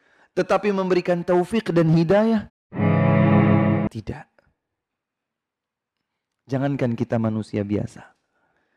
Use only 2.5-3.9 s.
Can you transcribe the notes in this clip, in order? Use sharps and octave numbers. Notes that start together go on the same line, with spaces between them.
G#2 C#3 E3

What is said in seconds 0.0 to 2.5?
Tetapi memberikan taufik dan hidayah,